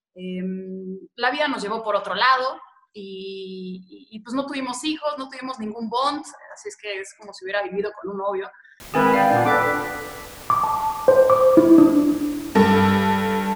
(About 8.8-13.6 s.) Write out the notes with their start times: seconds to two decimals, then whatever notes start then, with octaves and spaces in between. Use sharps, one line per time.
8.94 D#3 G#3 C4 G#4 B4 G#5 D#6
9.14 D5 F5 G5
9.31 A#2 B3 D4
9.45 D4 A4 B4 D5 D6
10.50 D6
10.64 A5
11.08 C5
11.30 D6
11.57 E4
11.78 D4
12.55 G2 A4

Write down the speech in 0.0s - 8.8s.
em, la vida nos llevó por otro lado y, pues no tuvimos hijos, no tuvimos ningún bond, así es que es como si hubiera vivido con un novio.